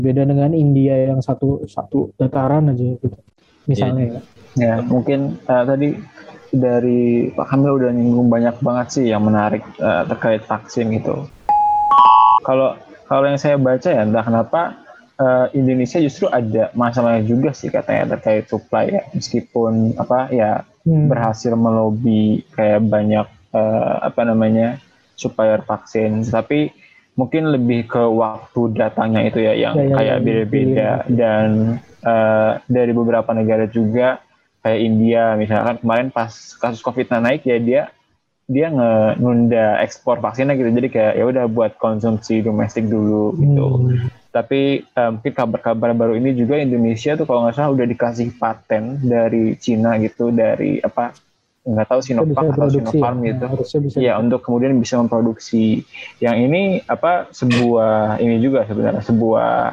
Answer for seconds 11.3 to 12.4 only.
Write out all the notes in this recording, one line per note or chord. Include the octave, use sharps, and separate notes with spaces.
G#5
C#6
B5
A5